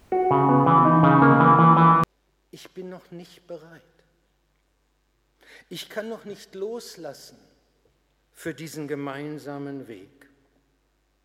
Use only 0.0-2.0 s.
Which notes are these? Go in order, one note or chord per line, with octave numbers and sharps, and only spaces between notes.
F#4
C#3
B3
E3
D#4
C#3
A#3
E3
E3
E3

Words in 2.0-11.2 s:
ich bin noch nicht bereit. Ich kann noch nicht loslassen für diesen gemeinsamen Weg.